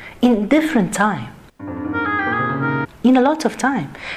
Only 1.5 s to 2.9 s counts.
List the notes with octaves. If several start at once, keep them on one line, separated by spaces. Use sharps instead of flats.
G2
F2
G2
G#2
A#4
G#4
G4
A#2
G#4
C3
C#3
D#3 A#4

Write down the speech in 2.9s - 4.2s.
in a lot of time.